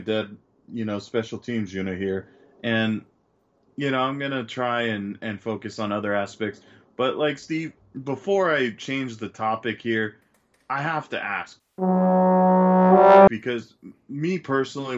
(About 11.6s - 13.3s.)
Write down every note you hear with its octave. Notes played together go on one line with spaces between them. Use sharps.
F#3
G3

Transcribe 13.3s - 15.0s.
because me personally,